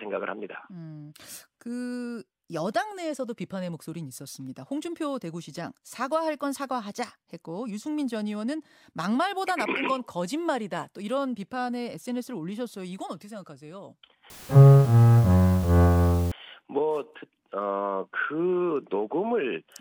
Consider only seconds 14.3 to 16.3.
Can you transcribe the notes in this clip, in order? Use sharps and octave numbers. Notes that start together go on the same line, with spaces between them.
C#3
A#2
F#2
F2